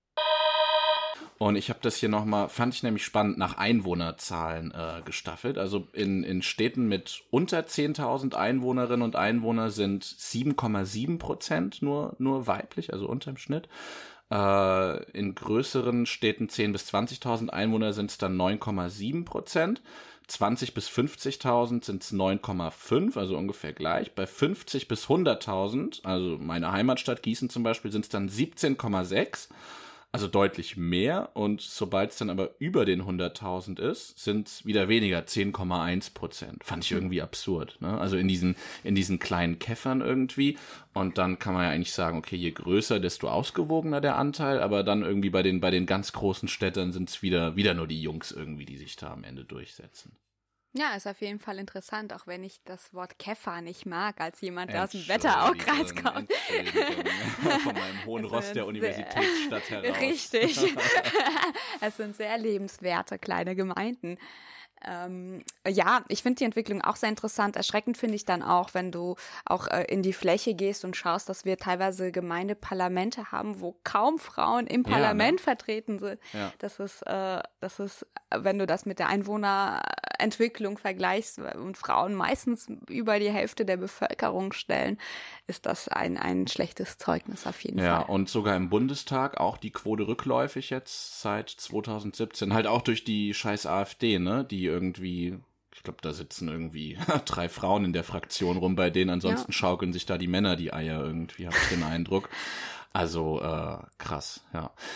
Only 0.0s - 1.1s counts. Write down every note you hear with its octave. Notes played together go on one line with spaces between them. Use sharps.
D#5 A#5 B5 G6 G#6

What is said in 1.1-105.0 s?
Und ich habe das hier nochmal, fand ich nämlich spannend, nach Einwohnerzahlen äh, gestaffelt. Also in, in Städten mit unter 10.000 Einwohnerinnen und Einwohner sind 7,7 Prozent nur, nur weiblich, also unterm Schnitt. Äh, in größeren Städten 10.000 bis 20.000 Einwohner sind es dann 9,7 Prozent. 20 bis 50.000 sind es 9,5, also ungefähr gleich. Bei 50 bis 100.000, also meine Heimatstadt Gießen zum Beispiel, sind es dann 17,6, also deutlich mehr. Und sobald es dann aber über den 100.000 ist, sind es wieder weniger, 10,1 Prozent. Fand ich irgendwie absurd. Ne? Also in diesen in diesen kleinen Käffern irgendwie. Und dann kann man ja eigentlich sagen, okay, je größer, desto ausgewogener der Anteil. Aber dann irgendwie bei den bei den ganz großen Städtern sind es wieder wieder nur die Jungs irgendwie, die sich da am Ende durchsetzen. Ja, ist auf jeden Fall interessant, auch wenn ich das Wort Käfer nicht mag, als jemand, der aus dem Wetteraukreis kommt. Von meinem hohen Ross der Universitätsstadt heraus. Richtig. es sind sehr lebenswerte kleine Gemeinden. Ähm, ja, ich finde die Entwicklung auch sehr interessant. Erschreckend finde ich dann auch, wenn du auch äh, in die Fläche gehst und schaust, dass wir teilweise Gemeindeparlamente haben, wo kaum Frauen im Ja, Parlament ne? vertreten sind. Ja. Das ist, äh, das ist, wenn du das mit der Einwohnerentwicklung vergleichst und Frauen meistens über die Hälfte der Bevölkerung stellen, ist das ein, ein schlechtes Zeugnis auf jeden Ja, Fall. und sogar im Bundestag auch die Quote rückläufig jetzt seit 2017. Halt auch durch die scheiß AfD, ne? Die irgendwie, ich glaube, da sitzen irgendwie drei Frauen in der Fraktion rum, bei denen ansonsten Ja. schaukeln sich da die Männer die Eier irgendwie, habe ich den Eindruck. Also äh, krass, ja.